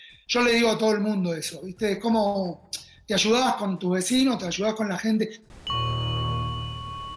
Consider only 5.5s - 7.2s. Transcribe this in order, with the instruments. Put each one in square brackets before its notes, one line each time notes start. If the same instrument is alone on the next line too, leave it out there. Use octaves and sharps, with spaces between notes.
[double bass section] D#2 A#2 [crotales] C#6 F#7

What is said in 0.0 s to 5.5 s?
Yo le digo a todo el mundo eso, ¿viste? Es como te ayudás con tus vecinos, te ayudás con la gente.